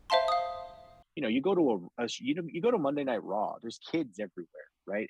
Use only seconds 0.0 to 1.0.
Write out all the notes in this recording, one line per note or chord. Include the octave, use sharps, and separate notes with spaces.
C5 E5 F5 A5 C6
F5 D#6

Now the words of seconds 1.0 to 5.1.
you know you go to a, a you know you go to Monday Night Raw. There's kids everywhere, right?